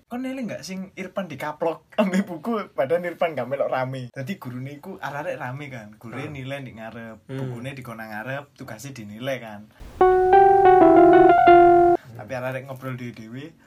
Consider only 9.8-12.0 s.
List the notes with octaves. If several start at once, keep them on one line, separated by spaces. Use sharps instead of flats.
F#4 F#5
G4 G5
F#4 F#5
E4 E5
F4 F5
F#4 F#5
F5
F#5
F4 F5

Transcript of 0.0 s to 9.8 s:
Kon nilai nggak sing Irfan dikaplok ambil buku padahal Irfan gak melok rame. Jadi guru niku arek rame kan. Guru Hmm. nilai di ngarep, Hmm. bukunya di kona ngarep, tugasnya dinilai kan.